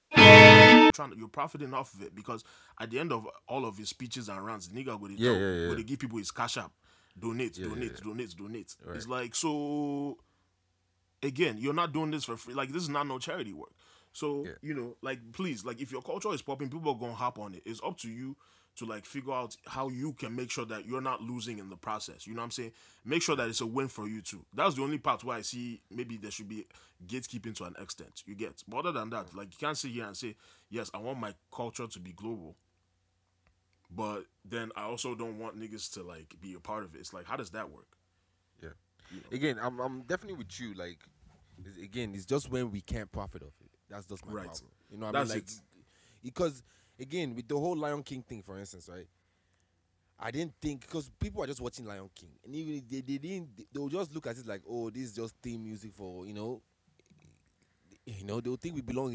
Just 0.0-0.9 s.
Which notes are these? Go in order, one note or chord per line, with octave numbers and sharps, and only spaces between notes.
F2 G#2 B2 B3 D#4 A4